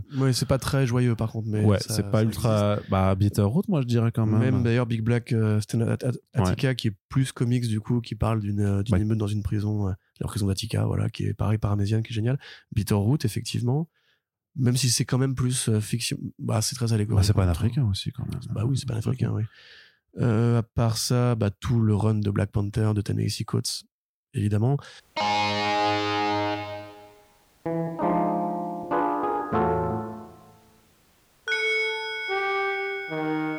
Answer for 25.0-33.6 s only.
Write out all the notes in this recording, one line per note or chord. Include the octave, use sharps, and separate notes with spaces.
D#4 G#4
E3
F3 G#3 D4 D#4
D4 F4 G#4 B4
G#4 A#4
E2 A2 F4 F#4 A4
A4 F#6 C#7
G4
D#3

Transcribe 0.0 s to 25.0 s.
Ouais, c'est pas très joyeux par contre, mais ouais, c'est pas ça ultra, bah Bitterroot, moi je dirais quand existe. même. Même d'ailleurs Big Black Attica qui est plus comics du coup, qui parle d'une d'une Ouais. émeute dans une prison, la prison d'Attica, voilà, qui est pareil paramésienne, qui est génial. Bitterroot effectivement, même si c'est quand même plus euh, fiction, bah c'est très allégorique. Bah, c'est même temps. panafricain aussi quand même. Bah oui, c'est pas africain, oui. Euh, à part ça, bah, tout le run de Black Panther, de Ta-Nehisi Coates, évidemment.